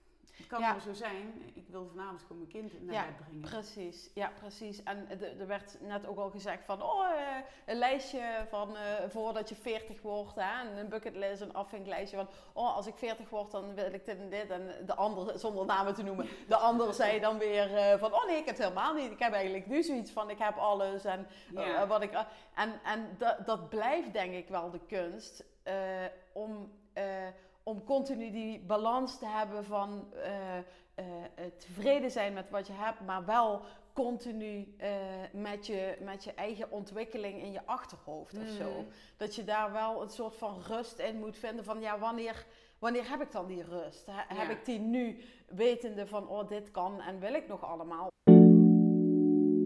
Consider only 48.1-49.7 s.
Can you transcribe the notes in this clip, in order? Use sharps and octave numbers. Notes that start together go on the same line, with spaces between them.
F3 A3 D4 F#4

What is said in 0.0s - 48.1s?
het kan Ja. wel zo zijn. Ik wil vanavond gewoon mijn kind naar Ja, bed brengen. Precies, ja precies. En er er werd net ook al gezegd van, oh, eh, een lijstje van eh, voordat je 40 wordt, hè, en een bucketlist, een afvinklijstje van, oh, als ik 40 word, dan wil ik dit en dit. En de ander, zonder namen te noemen, de ander zei dan weer eh, van, oh nee, ik heb het helemaal niet. Ik heb eigenlijk nu zoiets van, ik heb alles en Ja. wat ik... En, en dat, dat blijft denk ik wel de kunst, om... om continu die balans te hebben van eh, eh, eh, tevreden zijn met wat je hebt, maar wel continu met, je, met je eigen ontwikkeling in je achterhoofd of zo. Mhm. Dat je daar wel een soort van rust in moet vinden van ja, wanneer, wanneer heb ik dan die rust? He- Heb ik die nu wetende van oh, dit kan en wil ik nog allemaal?